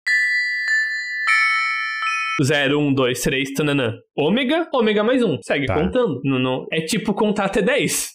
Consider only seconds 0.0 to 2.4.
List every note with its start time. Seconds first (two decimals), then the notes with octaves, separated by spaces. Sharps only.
0.07 A6 B6
0.68 A6
1.27 E6 A6 A#6 C#7 D7
2.02 E6 D#7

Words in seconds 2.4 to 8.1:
0, 1, 2, 3, tananã. Ômega, ômega mais um. Segue tá. contando. Não, não, é tipo contar até 10.